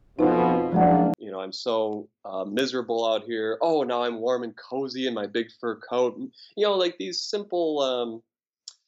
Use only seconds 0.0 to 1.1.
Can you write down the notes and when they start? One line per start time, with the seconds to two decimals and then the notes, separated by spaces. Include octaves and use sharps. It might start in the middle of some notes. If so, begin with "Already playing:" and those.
0.19 F2 B2 F3 D#4 B4
0.72 F#1 F3 G#3 A#3 D4 F#5